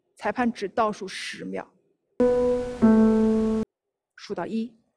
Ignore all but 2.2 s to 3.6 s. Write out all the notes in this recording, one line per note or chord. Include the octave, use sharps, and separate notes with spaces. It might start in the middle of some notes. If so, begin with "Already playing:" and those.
Already playing: B3
A3